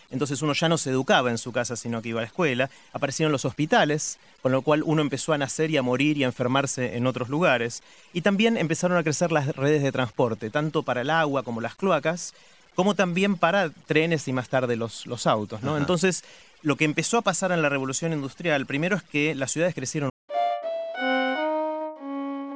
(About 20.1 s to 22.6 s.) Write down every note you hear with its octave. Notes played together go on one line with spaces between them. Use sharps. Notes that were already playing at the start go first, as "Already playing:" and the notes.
D5 F5
E5
C4 F#5
D#4
C#4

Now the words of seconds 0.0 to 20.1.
Entonces uno ya no se educaba en su casa, sino que iba a la escuela. Aparecieron los hospitales, con lo cual uno empezó a nacer y a morir y a enfermarse en otros lugares. Y también empezaron a crecer las redes de transporte, tanto para el agua como las cloacas, como también para trenes y más tarde los, los autos. Entonces, lo que empezó a pasar en la revolución industrial, primero es que las ciudades crecieron